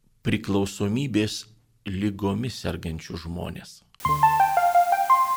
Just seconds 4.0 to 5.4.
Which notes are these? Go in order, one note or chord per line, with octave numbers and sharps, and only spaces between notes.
D2 D3 C6
A5
G5
F5
F5
G5
C6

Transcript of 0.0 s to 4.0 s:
priklausomybės lygomis sergančių žmonės,